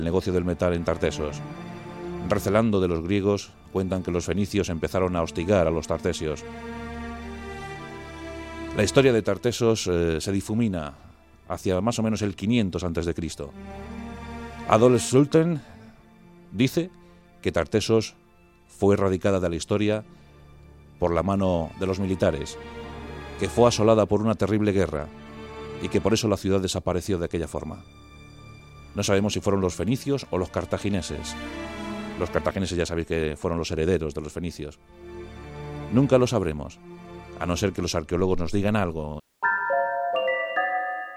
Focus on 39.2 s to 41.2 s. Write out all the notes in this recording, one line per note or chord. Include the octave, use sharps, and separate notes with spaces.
A#5 B5 F6 G6 A6
C#5 F5
C5 E5 D6 F7
B6
C#5 F#5 D#6 G#6 A6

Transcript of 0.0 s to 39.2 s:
negocio del metal en Tartesos. Recelando de los griegos, cuentan que los fenicios empezaron a hostigar a los tartesios. La historia de Tartesos eh, se difumina hacia más o menos el 500 a.C. Adolf Sultan dice que Tartesos fue erradicada de la historia por la mano de los militares, que fue asolada por una terrible guerra y que por eso la ciudad desapareció de aquella forma. No sabemos si fueron los fenicios o los cartagineses. Los cartagineses ya sabéis que fueron los herederos de los fenicios. Nunca lo sabremos, a no ser que los arqueólogos nos digan algo